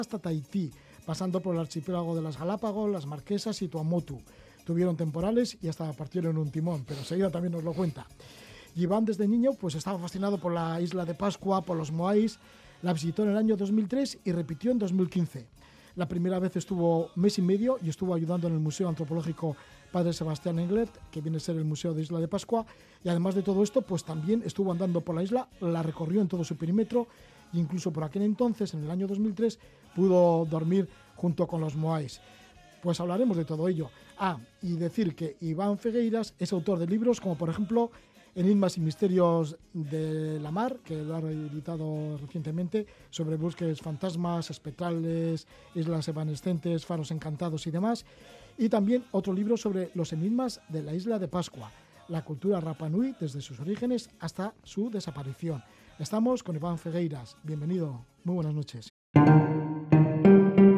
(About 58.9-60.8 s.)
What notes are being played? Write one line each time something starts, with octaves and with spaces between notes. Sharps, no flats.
D3
D#3
D#3
G3
G3